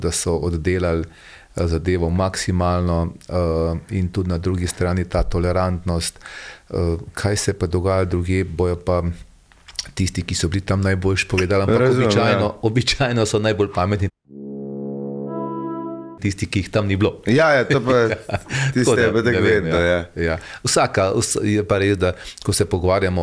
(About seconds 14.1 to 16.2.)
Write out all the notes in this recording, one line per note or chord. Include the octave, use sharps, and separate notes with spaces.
C#2
E4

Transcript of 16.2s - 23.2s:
tisti, ki jih tam ni bilo. Ja, ja to pa tiste pa tako ne vem, vedno. Ja. Ja. Vsaka vs- je pa res, da ko se pogovarjamo